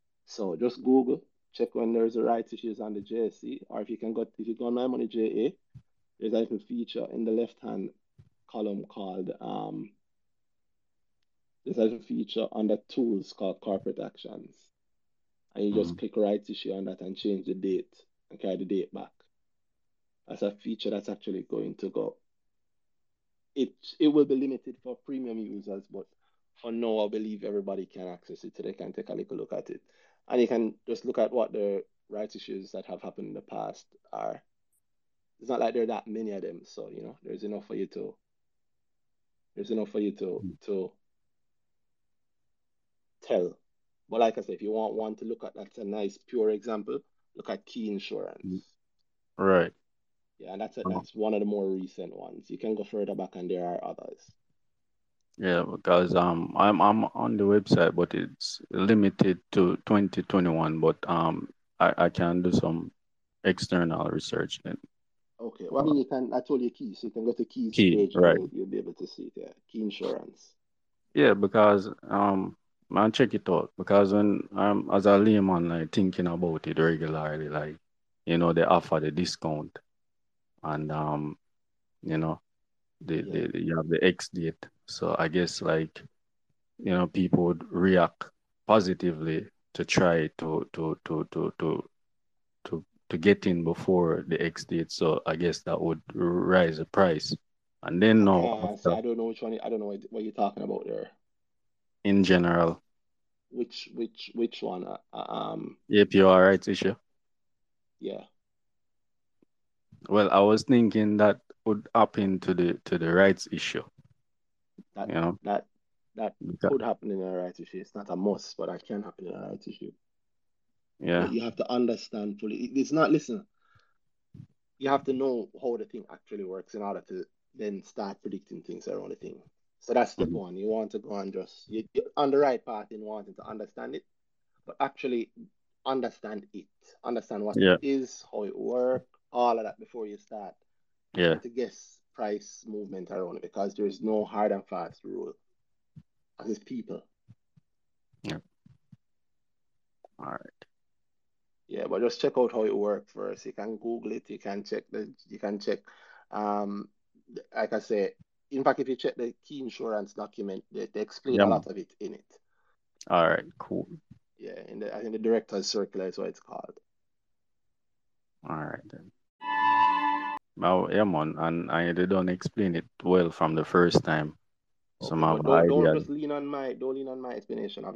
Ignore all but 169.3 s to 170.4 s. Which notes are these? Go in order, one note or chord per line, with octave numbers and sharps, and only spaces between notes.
D4 A5 B5 C6